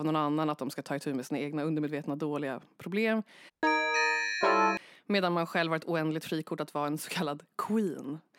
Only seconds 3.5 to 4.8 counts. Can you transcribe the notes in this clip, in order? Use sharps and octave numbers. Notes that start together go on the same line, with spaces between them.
D#4 A#4 A#5 D#6 G#6 D7
A6 A#6 D#7
G3 E4 F4 A4 C#5 F5 A5 C6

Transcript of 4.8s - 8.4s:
Medan man själv har ett oändligt frikort att vara en så kallad queen.